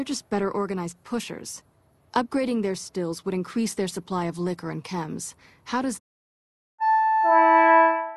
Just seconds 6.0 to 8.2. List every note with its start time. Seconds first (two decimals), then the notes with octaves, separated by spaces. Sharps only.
6.81 A5
7.24 E4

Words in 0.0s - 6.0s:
just better organized pushers. Upgrading their stills would increase their supply of liquor and chems. How does